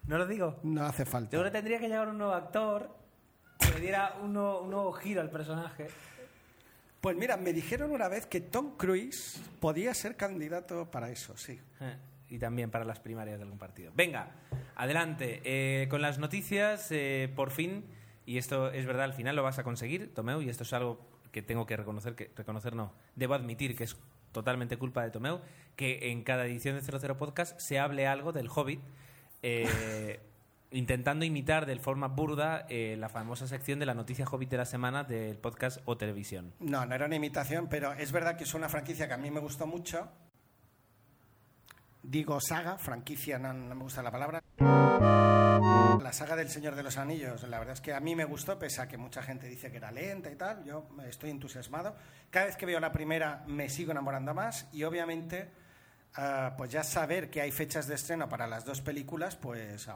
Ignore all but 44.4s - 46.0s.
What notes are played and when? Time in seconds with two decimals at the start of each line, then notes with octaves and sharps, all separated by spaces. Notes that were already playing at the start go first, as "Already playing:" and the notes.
44.61 C#3 G3 B3 A#4
45.00 G#2 F4 D5 D#5
45.62 A#2 F#4 A#5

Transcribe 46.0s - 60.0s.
La saga del Señor de los Anillos, la verdad es que a mí me gustó, pese a que mucha gente dice que era lenta y tal. Yo estoy entusiasmado. Cada vez que veo la primera me sigo enamorando más y obviamente, ah, pues ya saber que hay fechas de estreno para las dos películas, pues a